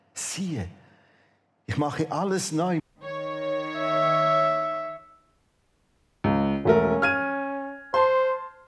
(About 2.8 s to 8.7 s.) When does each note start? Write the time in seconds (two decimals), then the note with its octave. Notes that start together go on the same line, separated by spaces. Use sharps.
2.99 D#3 C#5
3.80 E5
6.24 C#2
6.65 E1 A3 C#4 A#4
7.02 F6 G#6 D#7
7.94 C5 A5 C6